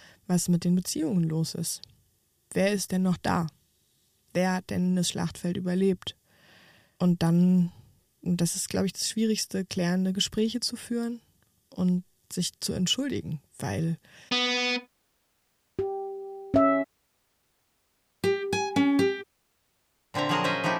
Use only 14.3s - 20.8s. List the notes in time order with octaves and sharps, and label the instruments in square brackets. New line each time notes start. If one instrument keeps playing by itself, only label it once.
[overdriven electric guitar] B3
[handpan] G4
C#4 E5
[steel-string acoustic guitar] G4
G#5
C#4
G4
[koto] A#2 D3 C4 E5 A#5
F3 F#3 F#4 G#4 A#4 F#5
C#4 C5 D#5 E5
F3 A3 D#4 E4 G4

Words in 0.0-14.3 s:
was mit den Beziehungen los ist. Wer ist denn noch da? Wer hat denn das Schlachtfeld überlebt? Und dann, und das ist, glaube ich, das Schwierigste, klärende Gespräche zu führen und sich zu entschuldigen, weil